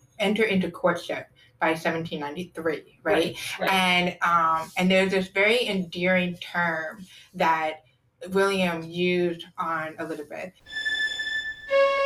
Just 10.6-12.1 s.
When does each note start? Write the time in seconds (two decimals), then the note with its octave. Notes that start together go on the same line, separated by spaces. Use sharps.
10.71 A6
11.70 C#5